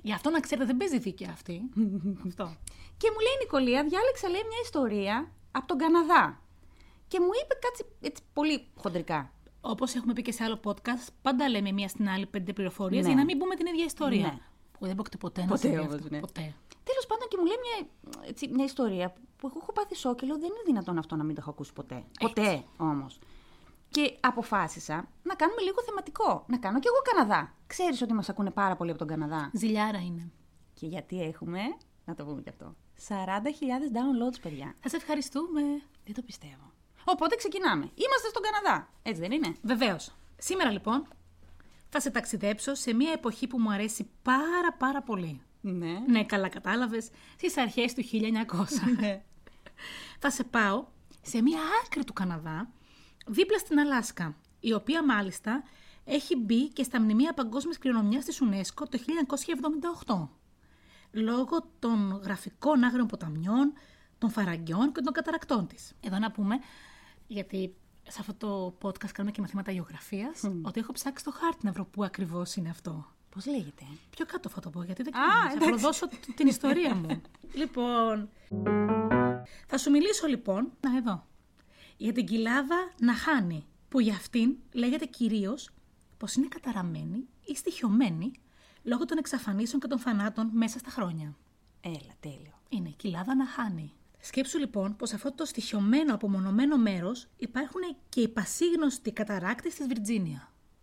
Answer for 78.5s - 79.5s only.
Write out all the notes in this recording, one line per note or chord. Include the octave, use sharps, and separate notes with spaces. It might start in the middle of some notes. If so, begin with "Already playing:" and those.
Already playing: G#2 F#3
G#3
A3
B2 B3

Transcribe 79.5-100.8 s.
θα σου μιλήσω λοιπόν, να εδώ, για την κοιλάδα Ναχάνη, που για αυτήν λέγεται κυρίως πως είναι καταραμένη ή στοιχειωμένη λόγω των εξαφανίσεων και των θανάτων μέσα στα χρόνια. Έλα, τέλειο. Είναι η κοιλάδα Ναχάνη. Σκέψου λοιπόν πως αυτό το στοιχειωμένο απομονωμένο μέρος υπάρχουν και οι πασίγνωστοι καταράκτες της Βιρτζίνια.